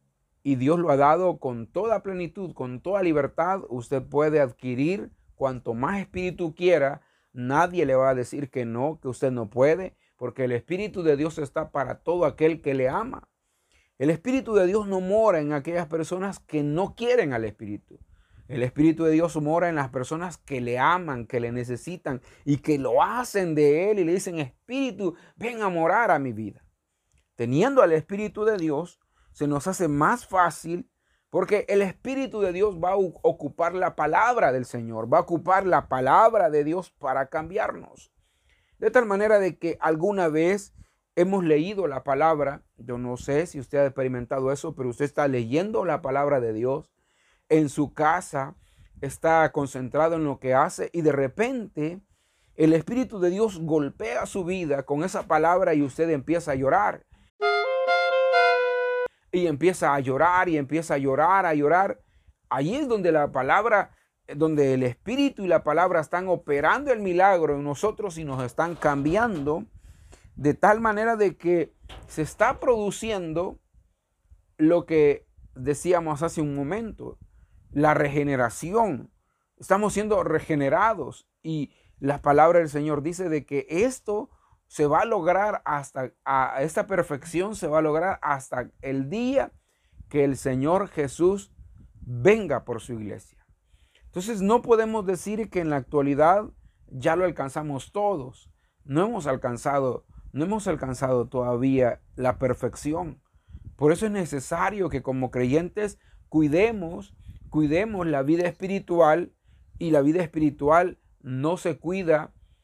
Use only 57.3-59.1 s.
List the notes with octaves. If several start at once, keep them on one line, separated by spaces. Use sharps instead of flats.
G#4 F5
C5
C5 F5
C5
B4 F5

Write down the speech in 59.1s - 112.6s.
y empieza a llorar y empieza a llorar, a llorar. Allí es donde la palabra, donde el Espíritu y la palabra están operando el milagro en nosotros y nos están cambiando de tal manera de que se está produciendo lo que decíamos hace un momento, la regeneración. Estamos siendo regenerados y la palabra del Señor dice de que esto se va a lograr hasta, a esta perfección se va a lograr hasta el día que el Señor Jesús venga por su iglesia. Entonces no podemos decir que en la actualidad ya lo alcanzamos todos. No hemos alcanzado no hemos alcanzado todavía la perfección. Por eso es necesario que como creyentes cuidemos, cuidemos la vida espiritual y la vida espiritual no se cuida